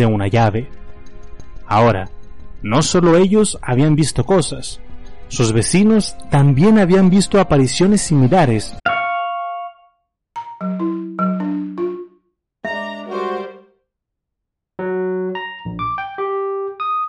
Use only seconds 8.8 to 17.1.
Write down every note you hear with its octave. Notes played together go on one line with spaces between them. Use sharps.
F5 C#6
A#5
F#3
E4
F#3
D4
F4
G#3 D4 E5 A#5
G3 F#4 A#4 C5
F#3
A#5
A#1
D6
G5
G4
D#6